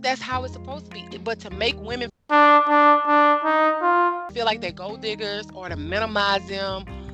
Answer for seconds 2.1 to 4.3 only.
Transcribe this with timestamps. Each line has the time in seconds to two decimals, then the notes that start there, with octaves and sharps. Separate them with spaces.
2.31 D4
2.69 D4
3.07 D4
3.45 D#4
3.82 F4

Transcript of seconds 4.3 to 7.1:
feel like they're gold diggers or to minimize them